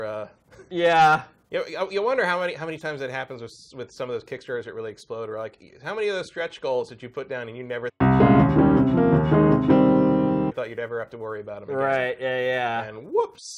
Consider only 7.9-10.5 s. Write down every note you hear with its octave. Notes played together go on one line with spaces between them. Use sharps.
C2
A#2 G#3 C#4 F4
D#2
D#3 G3 C#4
C3
F3 A#3
D#2
D#3 G#3 D#4 G#4
C3
D#3 G3 C4